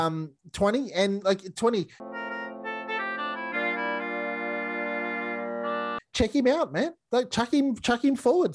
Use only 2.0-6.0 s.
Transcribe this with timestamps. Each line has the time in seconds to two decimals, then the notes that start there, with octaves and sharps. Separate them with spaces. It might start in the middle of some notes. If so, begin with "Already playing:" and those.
Already playing: A2 F3 A3 C4
2.11 A#4
2.29 A#4
2.64 A4
2.87 A4
2.98 G4
3.17 D4
3.34 E4
3.52 A#2 G3 A#3 D4 F4
3.75 E4
3.99 F4
5.62 D4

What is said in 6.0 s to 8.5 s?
Check him out, man. Like chuck him, chuck him forward.